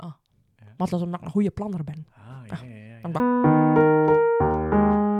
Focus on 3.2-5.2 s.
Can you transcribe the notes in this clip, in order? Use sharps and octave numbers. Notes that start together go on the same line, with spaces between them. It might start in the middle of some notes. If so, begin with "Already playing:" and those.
Already playing: B3
D#3
A#4
A#4
D#2
G#3